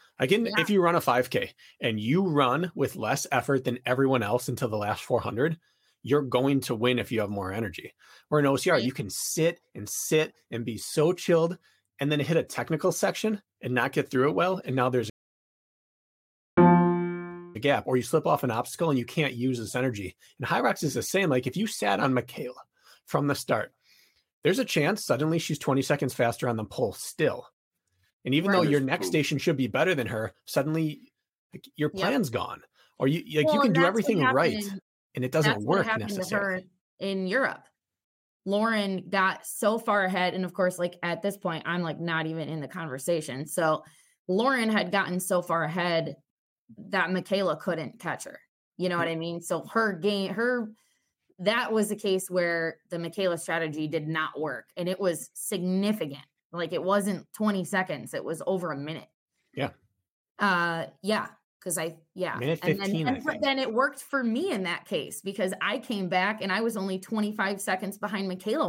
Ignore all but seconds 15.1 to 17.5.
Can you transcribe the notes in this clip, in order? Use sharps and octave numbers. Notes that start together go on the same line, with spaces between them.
F3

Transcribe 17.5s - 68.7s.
a gap, or you slip off an obstacle and you can't use this energy. And Hyrox is the same. Like if you sat on Michaela from the start, there's a chance suddenly she's 20 seconds faster on the pole still. And even right. though your next station should be better than her, suddenly like, your plan's yep. gone. Or you like well, you can do everything right in, and it doesn't work necessarily. in Europe. Lauren got so far ahead. And of course, like at this point, I'm like not even in the conversation. So Lauren had gotten so far ahead that Michaela couldn't catch her. You know what I mean? So her game, her that was the case where the Michaela strategy did not work, and it was significant. Like it wasn't 20 seconds; it was over a minute. Yeah. Uh, yeah, because I yeah, minute 15, and then, and then it worked for me in that case because I came back and I was only 25 seconds behind Michaela